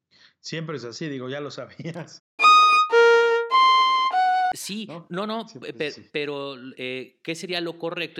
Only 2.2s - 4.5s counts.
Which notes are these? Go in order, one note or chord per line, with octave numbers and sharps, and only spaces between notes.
D#6
A#4
C6
F#5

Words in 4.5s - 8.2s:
Sí, no, no, pero eh, ¿qué sería lo correcto?